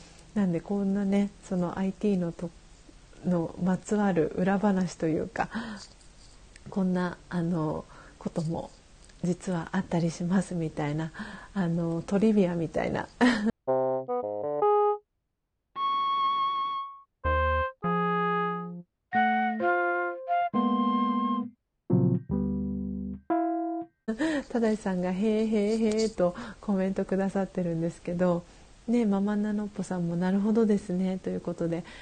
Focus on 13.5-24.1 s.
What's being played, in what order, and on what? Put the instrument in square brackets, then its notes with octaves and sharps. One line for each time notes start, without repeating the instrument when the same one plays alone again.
[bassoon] C3
B3
G#2
D3
G#4
[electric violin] C#6
[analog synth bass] D#2 [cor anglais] C5
[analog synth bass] F3 [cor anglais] G#4
[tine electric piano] A3 A#6 [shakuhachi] F#5
[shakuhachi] F4 [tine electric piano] C5
[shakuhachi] F5
[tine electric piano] G#3 A#3 B3 [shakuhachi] C6
[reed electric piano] A#2 C#3 F3 F#3 C4 F4
D2 G3 B3
E4 F5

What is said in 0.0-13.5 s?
なんでこんなねその IT のと のまつわる裏話というかこんなあのことも実はあったりしますみたいなあのトリビアみたいな